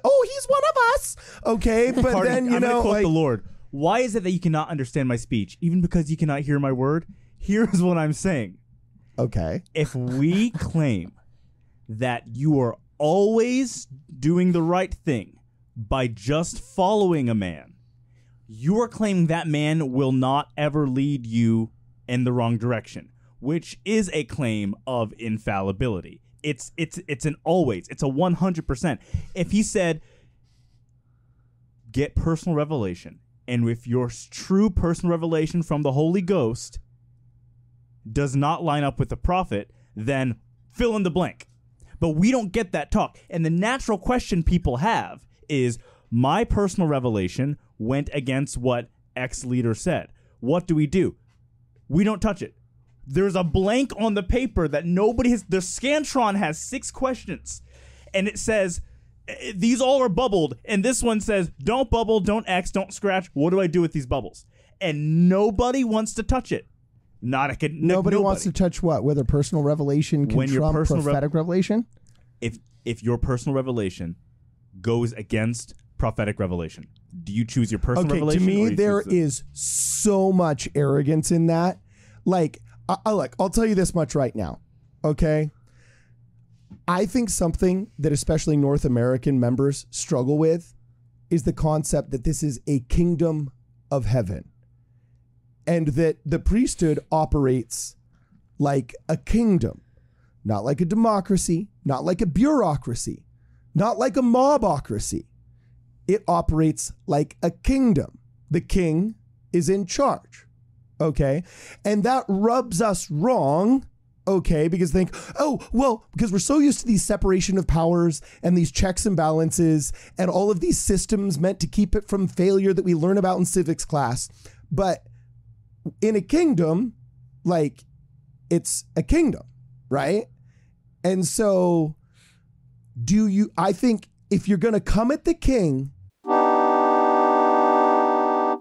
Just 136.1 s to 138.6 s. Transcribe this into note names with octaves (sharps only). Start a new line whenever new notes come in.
B3 D4 D#4 G4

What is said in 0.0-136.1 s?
Oh, he's one of us. Okay, but Pardon, then you I'm know, gonna quote like, the Lord. Why is it that you cannot understand my speech, even because you cannot hear my word? Here's what I'm saying. okay, If we claim that you are always doing the right thing by just following a man, you are claiming that man will not ever lead you in the wrong direction, which is a claim of infallibility. It's it's it's an always. It's a 100%. If he said get personal revelation and if your true personal revelation from the Holy Ghost does not line up with the prophet, then fill in the blank. But we don't get that talk. And the natural question people have is my personal revelation went against what X leader said. What do we do? We don't touch it. There's a blank on the paper that nobody has. The Scantron has six questions, and it says eh, these all are bubbled, and this one says don't bubble, don't X, don't scratch. What do I do with these bubbles? And nobody wants to touch it. Not a con- nobody, wants to touch what whether personal revelation can When your trump personal prophetic revelation. if if your personal revelation goes against prophetic revelation, do you choose your personal Okay, to revelation? or me there the- is so much arrogance in that. Like, I, I like I'll tell you this much right now. Okay, I think something that especially North American members struggle with is the concept that this is a kingdom of heaven, and that the priesthood operates like a kingdom, not like a democracy, not like a bureaucracy, not like a mobocracy it operates like a kingdom. The king is in charge. Okay. And that rubs us wrong. Okay. Because think, oh, well, because we're so used to these separation of powers and these checks and balances and all of these systems meant to keep it from failure that we learn about in civics class. But in a kingdom, like it's a kingdom, right? And so do you, I think if you're going to come at the king,